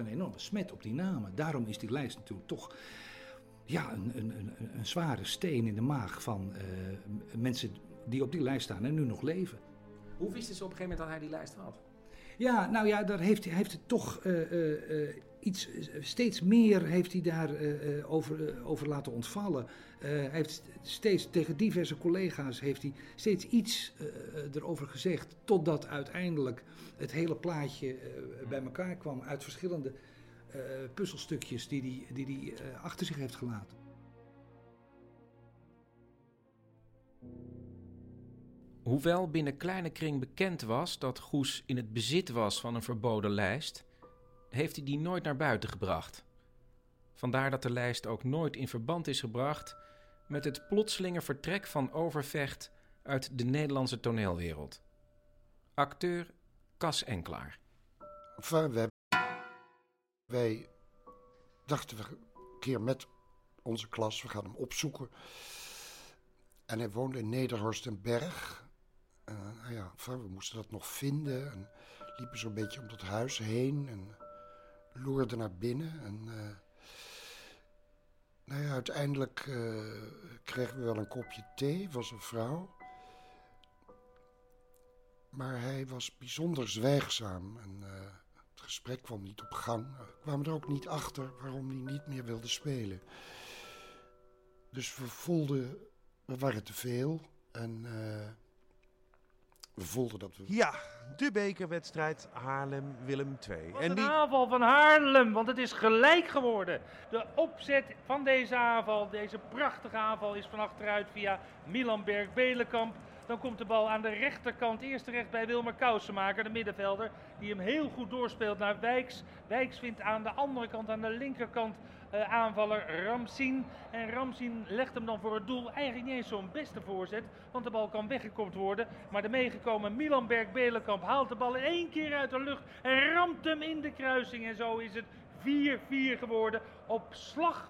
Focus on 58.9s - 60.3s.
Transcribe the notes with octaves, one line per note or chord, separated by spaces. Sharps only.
F4 F#4 G#4 B4 F#5